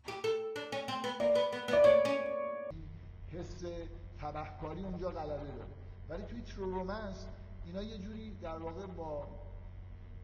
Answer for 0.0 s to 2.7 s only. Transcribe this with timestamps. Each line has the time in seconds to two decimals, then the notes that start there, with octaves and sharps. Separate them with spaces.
0.08 G4
0.24 A4
0.56 D4
0.72 C#4
0.88 C4
1.04 B3
1.20 A#3 D5
1.35 B3
1.52 B3
1.68 B3
1.73 D5
1.84 D4 C#5
2.05 C#4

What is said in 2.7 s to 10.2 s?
حس تبهکاری اونجا غلبه داره. ولی توی ترو رومنس اینا یه جوری در واقع با